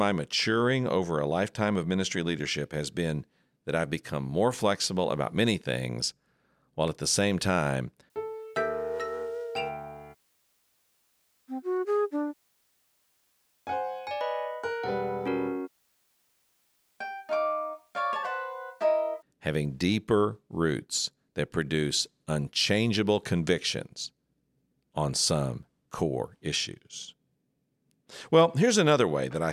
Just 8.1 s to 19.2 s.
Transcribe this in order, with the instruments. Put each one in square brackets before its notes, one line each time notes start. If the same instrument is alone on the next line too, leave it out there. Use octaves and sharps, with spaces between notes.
[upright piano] A4
[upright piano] D#2 [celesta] A4 E5 [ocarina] A#4 [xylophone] E6 G6 B6
[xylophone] E6 A#6
[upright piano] D2 D7 [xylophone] G5 E7 F7
[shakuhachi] C4
F#4
G#4
D4
[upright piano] C5 F#5 G#5
[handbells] D5 G#5 [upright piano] C#7
[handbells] B4 D#5 B5
[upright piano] A#4 [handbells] F#6
[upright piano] E1 G3 B4 [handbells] F#5
[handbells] C#4 F#4 A#4
[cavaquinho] G5
D#4 F5 G5 D6
C#5 D5 F5
C#5 A5
B4 C5 F#5 B5
E4 A#4 D#5 A#5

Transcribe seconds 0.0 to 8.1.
my maturing over a lifetime of ministry leadership has been that I've become more flexible about many things while at the same time